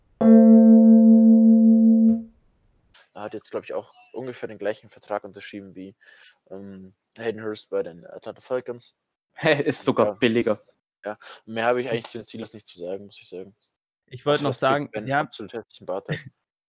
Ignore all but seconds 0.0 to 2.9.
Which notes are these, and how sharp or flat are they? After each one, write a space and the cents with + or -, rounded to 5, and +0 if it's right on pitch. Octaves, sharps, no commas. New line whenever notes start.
A3 +35 C5 +0